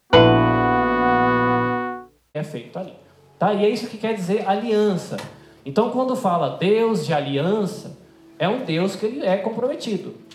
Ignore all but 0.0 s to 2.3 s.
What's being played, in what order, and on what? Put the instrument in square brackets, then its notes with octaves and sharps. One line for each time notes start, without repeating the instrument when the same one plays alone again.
[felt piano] A#1 E4 [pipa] D3 B4 [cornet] B3 [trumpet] F#4